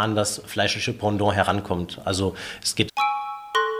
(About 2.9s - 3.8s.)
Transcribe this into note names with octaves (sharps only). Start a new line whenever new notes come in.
G#5 C#6 E6 D7
A4 C6 C#6 F#6 A#6